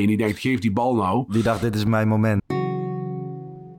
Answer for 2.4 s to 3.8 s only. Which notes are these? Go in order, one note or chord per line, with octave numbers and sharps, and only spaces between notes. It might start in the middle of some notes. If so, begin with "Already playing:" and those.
C#3 E3 F#3 F#4